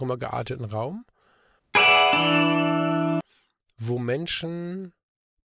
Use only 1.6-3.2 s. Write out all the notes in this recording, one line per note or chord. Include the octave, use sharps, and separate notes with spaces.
G#4 B4 D5 E5 F#5
E3 D4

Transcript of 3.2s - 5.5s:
wo Menschen